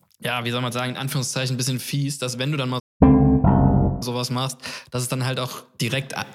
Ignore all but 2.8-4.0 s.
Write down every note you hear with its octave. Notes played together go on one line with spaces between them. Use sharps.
C#2 D3 C4
F#1 C2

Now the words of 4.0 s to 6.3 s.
sowas machst, dass es dann halt auch direkt